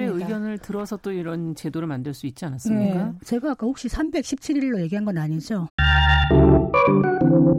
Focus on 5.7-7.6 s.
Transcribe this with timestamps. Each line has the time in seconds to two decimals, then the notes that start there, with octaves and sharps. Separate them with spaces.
5.79 D2 G5 A#5 F6 A6
6.31 D2 C#3 F#3 E4 G4 A4
6.74 B4 C#5 D6
6.87 D3 G3
7.04 F#4 F#5
7.21 D3 E3 C4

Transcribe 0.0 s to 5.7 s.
국민들의 의견을 들어서 또 이런 제도를 만들 수 있지 않았습니까? 네. 제가 아까 혹시 317일로 얘기한 건 아니죠.